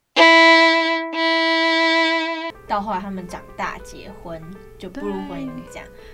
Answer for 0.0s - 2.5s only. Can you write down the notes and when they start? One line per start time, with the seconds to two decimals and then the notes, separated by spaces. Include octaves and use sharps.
0.16 E4
1.15 E4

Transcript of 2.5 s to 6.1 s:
到后来他们长大结婚就步入婚姻这样，